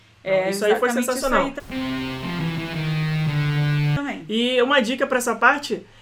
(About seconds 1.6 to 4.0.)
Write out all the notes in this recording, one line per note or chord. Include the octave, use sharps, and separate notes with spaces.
C3
F3
E3
E3
D#3
D3